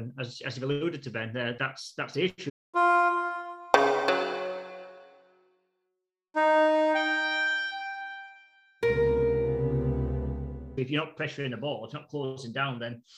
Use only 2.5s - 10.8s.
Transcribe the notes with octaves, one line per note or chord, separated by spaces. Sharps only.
F4
C#3
F#3
D#4
G5
C#2 C3 B3 A#4